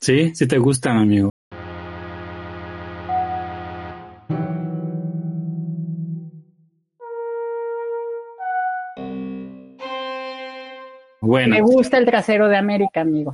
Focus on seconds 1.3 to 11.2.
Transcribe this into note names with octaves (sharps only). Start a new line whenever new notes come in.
F2 G#2
F#5
D#3 E3 F#3 G4
A#4
F#5
C2
C4 C5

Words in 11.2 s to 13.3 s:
Bueno. Me gusta el trasero de América, amigo.